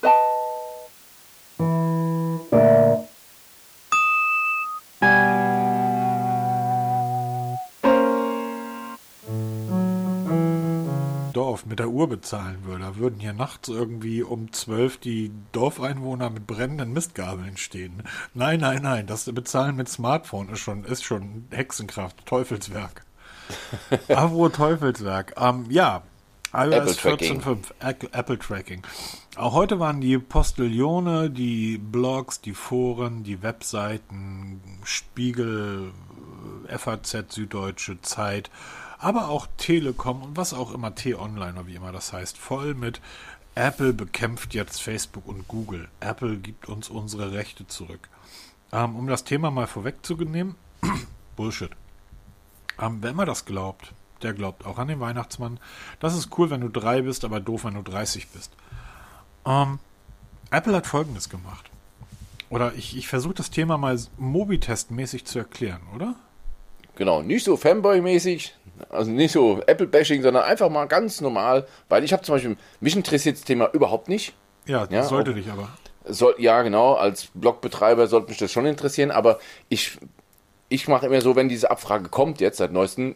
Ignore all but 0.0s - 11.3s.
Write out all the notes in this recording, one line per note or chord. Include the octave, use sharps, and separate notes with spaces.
B4 D#5 A5
E3
D2 A#2 D5 E5
D#6 E7
B2 G3 F#5 G#5 G#6
A#3 C#4 A#4 C5
A2
F#3
E3
C#3